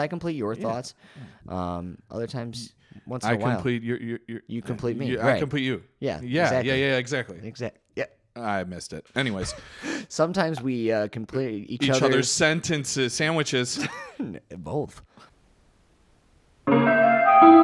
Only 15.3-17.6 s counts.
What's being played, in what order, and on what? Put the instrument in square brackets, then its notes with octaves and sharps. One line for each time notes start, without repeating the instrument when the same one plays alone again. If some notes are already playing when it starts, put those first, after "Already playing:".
[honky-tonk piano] C#3 A#3
[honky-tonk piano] E5 [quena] G6
[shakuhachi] F5
[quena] G5 [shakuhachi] D#6
[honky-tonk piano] E4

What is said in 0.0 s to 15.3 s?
I complete your thoughts. Um, other times, once in I a while, I complete your, your, your You complete me, you- I complete you. Yeah, Yeah. exactly. Yeah. Yeah. Exactly. Exact. Yeah. I missed it. Anyways, Sometimes we uh, complete each, each other's, other's sentences, sandwiches. both.